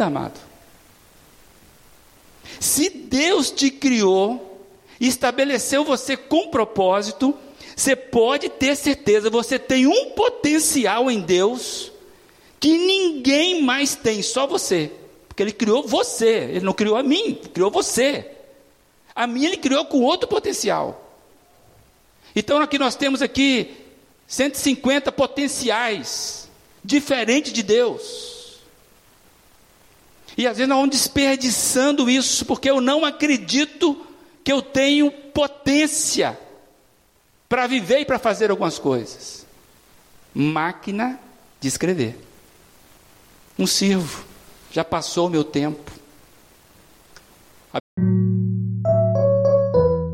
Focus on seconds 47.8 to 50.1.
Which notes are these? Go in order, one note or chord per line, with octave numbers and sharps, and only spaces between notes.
A2 F#3
A2 F#3 E5
C#5
C#5
E2 E3 B4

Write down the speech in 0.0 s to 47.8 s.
amado. Se Deus te criou e estabeleceu você com propósito, você pode ter certeza, você tem um potencial em Deus que ninguém mais tem, só você. Porque Ele criou você, Ele não criou a mim, criou você. A mim Ele criou com outro potencial. Então aqui nós temos aqui 150 potenciais diferentes de Deus. E às vezes nós vamos desperdiçando isso, porque eu não acredito que eu tenho potência para viver e para fazer algumas coisas. Máquina de escrever. Não sirvo, já passou o meu tempo. A